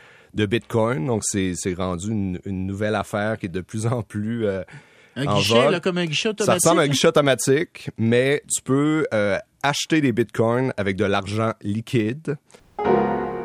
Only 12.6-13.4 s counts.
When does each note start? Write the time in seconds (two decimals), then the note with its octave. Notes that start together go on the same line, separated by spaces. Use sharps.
12.79 G#4
12.84 C#2 C#3 F3 G#3 B3 F#4 A#4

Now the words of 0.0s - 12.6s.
de Bitcoin. Donc, c'est rendu une, nouvelle affaire qui est de plus en plus... Euh, un guichet, là, comme un guichet automatique. Ça ressemble à un guichet automatique, mais tu peux euh, acheter des bitcoins avec de l'argent liquide.